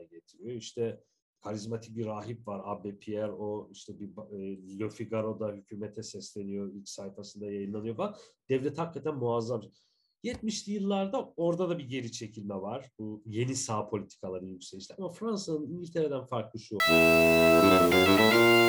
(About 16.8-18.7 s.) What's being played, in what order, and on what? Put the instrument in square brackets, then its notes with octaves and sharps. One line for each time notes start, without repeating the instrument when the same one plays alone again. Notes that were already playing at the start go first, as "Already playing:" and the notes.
Already playing: [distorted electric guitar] E5
[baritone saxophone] E2
G2
F#2
F2
[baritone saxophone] F#2 [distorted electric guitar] F5
[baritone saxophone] G2 [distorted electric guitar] E5
[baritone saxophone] A2 [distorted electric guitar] E5
[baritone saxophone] A#2 [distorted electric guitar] F5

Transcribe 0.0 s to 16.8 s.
getiriyor. İşte karizmatik bir rahip var Abbe Pierre o işte bir e, Le Figaro'da hükümete sesleniyor ilk sayfasında yayınlanıyor falan. Devlet hakikaten muazzam. 70'li yıllarda orada da bir geri çekilme var. Bu yeni sağ politikaların yükselişte. Ama Fransa'nın İngiltere'den farklı şu